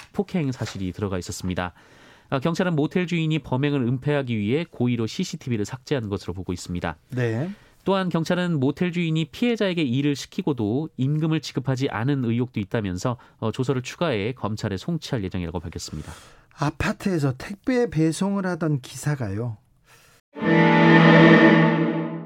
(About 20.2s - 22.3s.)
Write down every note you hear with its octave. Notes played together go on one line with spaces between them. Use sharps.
E3 G#3 A#3 D4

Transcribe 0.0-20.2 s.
폭행 사실이 들어가 있었습니다. 어, 경찰은 모텔 주인이 범행을 은폐하기 위해 고의로 CCTV를 삭제한 것으로 보고 있습니다. 네. 또한 경찰은 모텔 주인이 피해자에게 일을 시키고도 임금을 지급하지 않은 의혹도 있다면서 어, 조서를 추가해 검찰에 송치할 예정이라고 밝혔습니다. 아파트에서 택배 배송을 하던 기사가요.